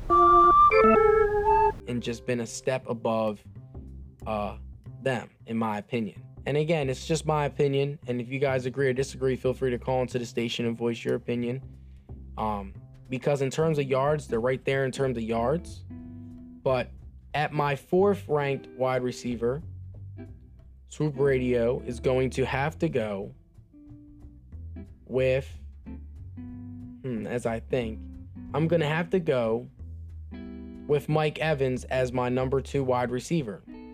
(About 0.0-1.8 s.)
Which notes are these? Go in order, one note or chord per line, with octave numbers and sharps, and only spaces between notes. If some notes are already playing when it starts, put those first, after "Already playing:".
F4 D6
A4 C5 D6
A3 E5
G#4
A5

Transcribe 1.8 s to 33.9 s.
and just been a step above uh, them, in my opinion. And again, it's just my opinion. And if you guys agree or disagree, feel free to call into the station and voice your opinion. Um, because in terms of yards, they're right there in terms of yards. But at my fourth ranked wide receiver, Swoop Radio is going to have to go with, hmm, as I think, I'm going to have to go with Mike Evans as my number two wide receiver